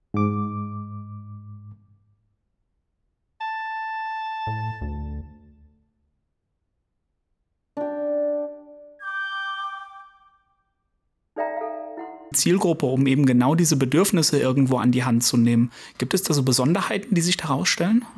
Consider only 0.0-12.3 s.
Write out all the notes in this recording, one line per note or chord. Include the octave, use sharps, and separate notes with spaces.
G#2 D6
A5
A2
D2
D4 G4
G5 D6 G6
D#4 A4 D5 E5 G5 A#5
A4 F5
E4 F#5 C6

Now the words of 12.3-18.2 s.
Zielgruppe, um eben genau diese Bedürfnisse irgendwo an die Hand zu nehmen. Gibt es da so Besonderheiten, die sich herausstellen?